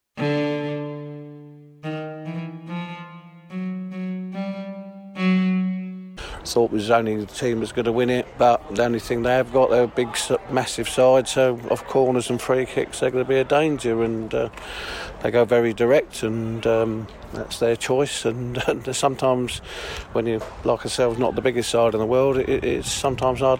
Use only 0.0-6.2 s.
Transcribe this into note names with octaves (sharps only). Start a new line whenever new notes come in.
D3
D#3
E3
F3
F#3
F#3
G3
F#3